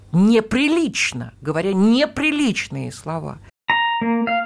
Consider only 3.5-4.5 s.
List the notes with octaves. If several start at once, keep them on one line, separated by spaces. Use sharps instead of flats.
A#5
A#3
F5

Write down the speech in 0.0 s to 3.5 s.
неприлично, говоря неприличные слова.